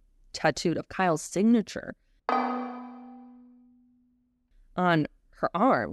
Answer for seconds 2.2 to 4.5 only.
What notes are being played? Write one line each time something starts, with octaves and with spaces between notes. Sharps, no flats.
B3 G5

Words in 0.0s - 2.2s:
tattooed of Kyle's signature